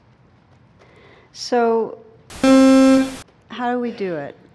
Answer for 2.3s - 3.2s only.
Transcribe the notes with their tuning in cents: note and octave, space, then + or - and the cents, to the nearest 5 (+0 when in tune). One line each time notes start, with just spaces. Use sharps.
C4 +25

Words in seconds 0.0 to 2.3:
So,